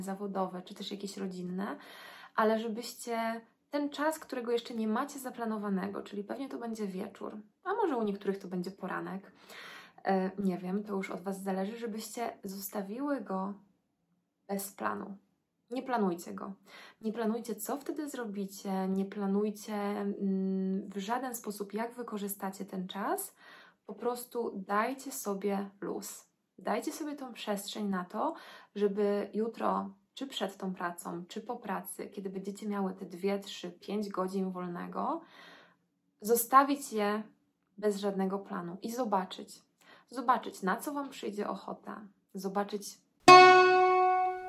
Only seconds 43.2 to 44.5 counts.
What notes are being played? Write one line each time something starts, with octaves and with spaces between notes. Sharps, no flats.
F#4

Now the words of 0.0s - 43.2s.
zawodowe, czy też jakieś rodzinne, ale żebyście ten czas, którego jeszcze nie macie zaplanowanego, czyli pewnie to będzie wieczór, a może u niektórych to będzie poranek, e, nie wiem, to już od Was zależy, żebyście zostawiły go bez planu. Nie planujcie go. Nie planujcie, co wtedy zrobicie, nie planujcie mm, w żaden sposób, jak wykorzystacie ten czas, po prostu dajcie sobie luz. Dajcie sobie tą przestrzeń na to, żeby jutro, czy przed tą pracą, czy po pracy, kiedy będziecie miały te 2, 3, 5 godzin wolnego, zostawić je bez żadnego planu i zobaczyć. Zobaczyć, na co Wam przyjdzie ochota, zobaczyć,